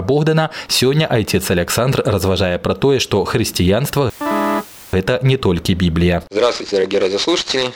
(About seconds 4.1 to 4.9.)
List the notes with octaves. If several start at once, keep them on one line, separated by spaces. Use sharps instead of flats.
G#3 D4 E4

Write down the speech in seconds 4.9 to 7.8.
гэта не толькі Біблія. Здравствуйте, дорогие радиослушатели!